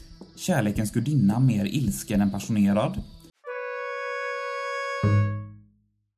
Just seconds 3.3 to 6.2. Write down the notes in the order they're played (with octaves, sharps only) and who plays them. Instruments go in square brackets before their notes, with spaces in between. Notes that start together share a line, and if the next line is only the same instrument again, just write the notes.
[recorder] B4 [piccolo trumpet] C#5
[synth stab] A1 G#2